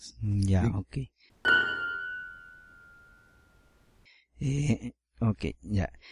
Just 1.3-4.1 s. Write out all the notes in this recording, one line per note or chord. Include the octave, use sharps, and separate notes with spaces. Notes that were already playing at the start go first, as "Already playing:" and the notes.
F6 F#6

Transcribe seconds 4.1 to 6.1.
Eh, ok, ya.